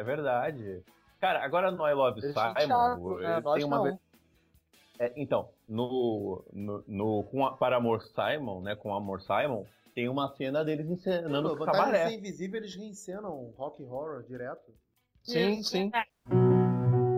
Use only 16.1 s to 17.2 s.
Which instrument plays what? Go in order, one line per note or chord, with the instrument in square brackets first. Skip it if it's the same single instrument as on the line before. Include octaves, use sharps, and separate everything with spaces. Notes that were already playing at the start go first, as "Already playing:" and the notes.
[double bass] B2 [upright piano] F#3
[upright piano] F#3
F#4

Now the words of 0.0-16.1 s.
É verdade. Cara, agora no I Love eles Simon, né? tem uma não. ve- É, então, no, no, no- com a, para Amor Simon, né? Com Amor Simon, tem uma cena deles encenando Pô, o de cabaré. ser invisível, eles reencenam rock horror direto. Sim, sim.